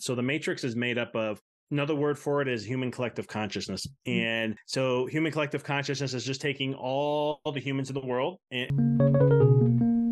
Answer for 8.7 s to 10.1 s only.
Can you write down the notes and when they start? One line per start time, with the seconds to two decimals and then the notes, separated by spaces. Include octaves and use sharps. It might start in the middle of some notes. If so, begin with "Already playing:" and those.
Already playing: C#3
8.78 A#3
8.99 C#3 C#5
9.14 C#5
9.20 C#3 B4
9.31 A#4
9.40 B2 G#4
9.61 A#3
9.81 A#3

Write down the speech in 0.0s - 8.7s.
So the Matrix is made up of Another word for it is human collective consciousness. Mm-hmm. And so human collective consciousness is just taking all the humans in the world and,